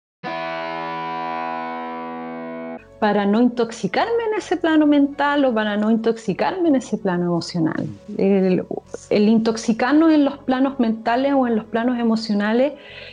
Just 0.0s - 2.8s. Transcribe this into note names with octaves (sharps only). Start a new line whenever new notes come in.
B3 E4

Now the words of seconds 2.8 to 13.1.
para no intoxicarme en ese plano mental o para no intoxicarme en ese plano emocional. El, intoxicarnos en los planos mentales o en los planos emocionales